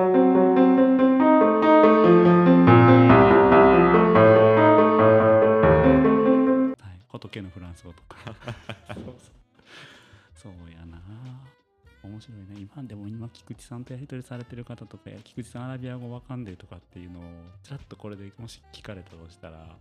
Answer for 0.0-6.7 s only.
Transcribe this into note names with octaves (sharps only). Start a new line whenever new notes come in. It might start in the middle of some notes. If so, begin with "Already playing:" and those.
Already playing: F#3
C4
F#3
C4
C4
C4
D#4
A3
D#4
A3
F3
F3
C4
A#2
C4
C2
C2
C2
F3
A3
A2
A3
D#4
A3
A2
A2
A3
D#2
C4
A3
C4
C4